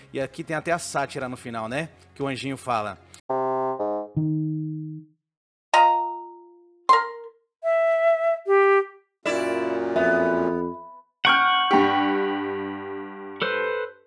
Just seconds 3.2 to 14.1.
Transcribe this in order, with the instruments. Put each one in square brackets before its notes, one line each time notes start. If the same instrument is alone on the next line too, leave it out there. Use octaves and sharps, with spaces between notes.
[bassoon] C3
G#2
[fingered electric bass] D#3
[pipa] F4 D#5 A#5
A#4 C6
[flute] E5
G4
[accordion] F#2 A#2 [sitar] E4 D5 E5
[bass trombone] F2 [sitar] B3 [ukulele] E5
[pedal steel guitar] F#5 C#6 [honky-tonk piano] F6 G6 D7
[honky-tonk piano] G2 G4
[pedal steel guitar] A4 B4 C5